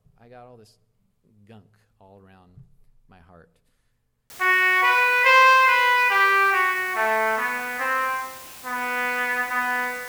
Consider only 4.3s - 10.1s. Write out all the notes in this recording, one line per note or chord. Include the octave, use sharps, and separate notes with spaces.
F#4
B4
C5
B4
G4
F#4
A3
B3
C4
B3
B3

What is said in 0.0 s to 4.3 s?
I got all this gunk all around my heart.